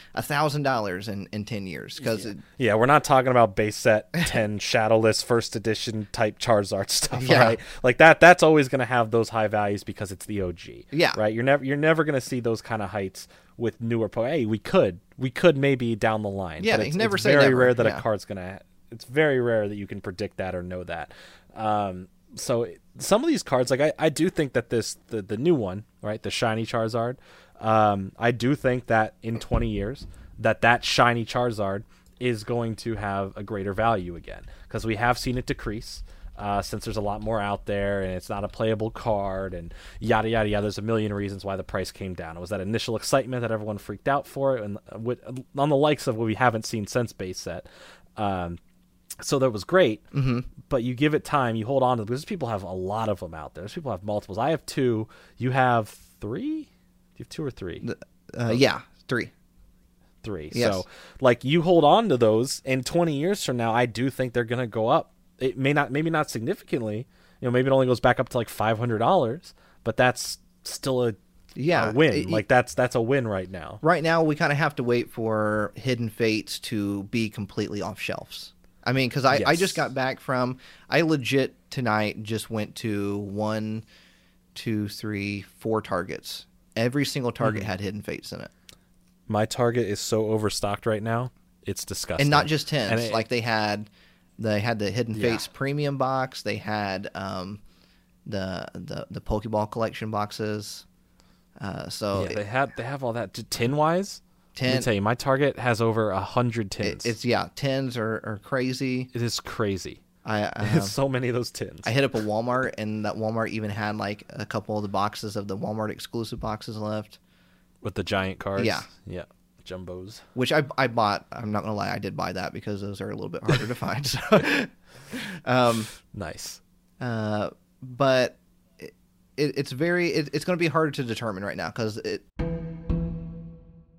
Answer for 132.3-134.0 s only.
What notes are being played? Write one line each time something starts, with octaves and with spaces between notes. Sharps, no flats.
E3
E3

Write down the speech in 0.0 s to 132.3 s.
a thousand dollars in in ten years because Yeah, we're not talking about base set 10 shadowless first edition type Charizard stuff, Yeah. right? Like that that's always going to have those high values because it's the OG. Yeah. Right? You're never you're never going to see those kind of heights with newer po- Hey, we could. We could maybe down the line. Yeah, but it's, never it's say very never, rare that yeah. a card's going to it's very rare that you can predict that or know that. Um so some of these cards like I, I do think that this the, the new one, right? The shiny Charizard, um I do think that in 20 years that that shiny Charizard is going to have a greater value again because we have seen it decrease uh, since there's a lot more out there and it's not a playable card and yada yada yada. There's a million reasons why the price came down. It was that initial excitement that everyone freaked out for it, and uh, with, on the likes of what we haven't seen since base set. Um, so that was great, mm-hmm. but you give it time, you hold on to because people have a lot of them out there. There's people have multiples. I have two. You have three. Do you have two or three? uh, yeah, three. three. Yes. So like you hold on to those and 20 years from now I do think they're going to go up. It may not maybe not significantly. You know, maybe it only goes back up to like $500, but that's still a, Yeah, a win. it- like that's that's a win right now. Right now, we kind of have to wait for Hidden Fates to be completely off shelves. I mean, because I, I just got back from, I legit tonight just went to one, two, three, four targets. Every single target Mm-hmm. had Hidden Fates in it. My target is so overstocked right now. It's disgusting. and not just tens. It- like they had, they had the Hidden Yeah. Fates premium box. They had um, the the the Pokeball collection boxes. Uh, so yeah, they had they have all that to tin wise. Let me ten. tell you, my Target has over a hundred tins. It's yeah, tens are, are crazy. it is crazy. I It's so many of those tins. I hit up a Walmart, and that Walmart even had like a couple of the boxes of the Walmart exclusive boxes left, with the giant cards. Yeah. yeah, jumbos. which I I bought. I'm not gonna lie, I did buy that because those are a little bit harder to find. So, um, Nice. uh, but it, it, it's very it, it's going to be harder to determine right now because it,